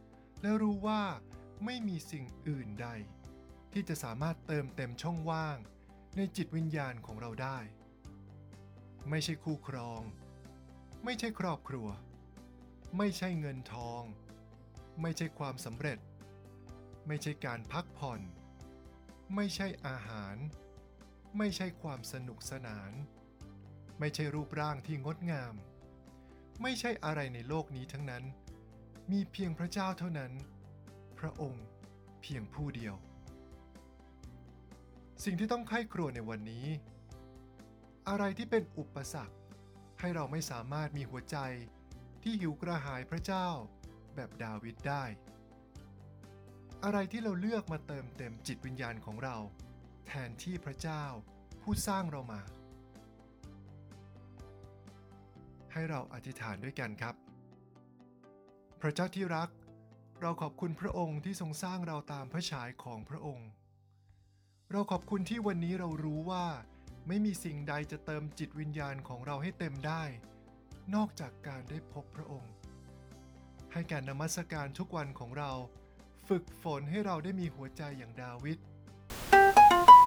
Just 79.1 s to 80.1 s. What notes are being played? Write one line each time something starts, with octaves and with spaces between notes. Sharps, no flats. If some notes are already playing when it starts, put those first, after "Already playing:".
G4
G#5
F4
B5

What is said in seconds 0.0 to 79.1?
และรู้ว่าไม่มีสิ่งอื่นใดที่จะสามารถเติมเต็มช่องว่างในจิตวิญญาณของเราได้ไม่ใช่คู่ครองไม่ใช่ครอบครัวไม่ใช่เงินทองไม่ใช่ความสำเร็จไม่ใช่การพักผ่อนไม่ใช่อาหารไม่ใช่ความสนุกสนานไม่ใช่รูปร่างที่งดงามไม่ใช่อะไรในโลกนี้ทั้งนั้นมีเพียงพระเจ้าเท่านั้นพระองค์เพียงผู้เดียวสิ่งที่ต้องไข้ครัวในวันนี้อะไรที่เป็นอุปสรรคให้เราไม่สามารถมีหัวใจที่หิวกระหายพระเจ้าแบบดาวิดได้อะไรที่เราเลือกมาเติมเต็มจิตวิญญาณของเราแทนที่พระเจ้าผู้สร้างเรามาให้เราอธิษฐานด้วยกันครับพระเจ้าที่รักเราขอบคุณพระองค์ที่ทรงสร้างเราตามพระฉายของพระองค์เราขอบคุณที่วันนี้เรารู้ว่าไม่มีสิ่งใดจะเติมจิตวิญญาณของเราให้เต็มได้นอกจากการได้พบพระองค์ให้การนมัสการทุกวันของเราฝึกฝนให้เราได้มีหัวใจอย่างดาวิด